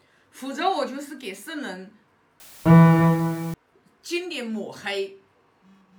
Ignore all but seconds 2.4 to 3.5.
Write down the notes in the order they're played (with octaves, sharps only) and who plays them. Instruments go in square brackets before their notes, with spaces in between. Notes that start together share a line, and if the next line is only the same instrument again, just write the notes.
[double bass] E3